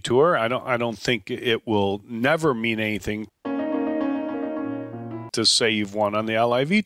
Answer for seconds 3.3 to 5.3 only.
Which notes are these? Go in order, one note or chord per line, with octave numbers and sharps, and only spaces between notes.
A#3 C#4
D#4
A#3 C#4
D#4
A#3 C#4
D#4
C#4
A#3
D#4
C#4
A#2
A#2
E4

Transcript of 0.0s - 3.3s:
Tour. I don't I don't think it will never mean anything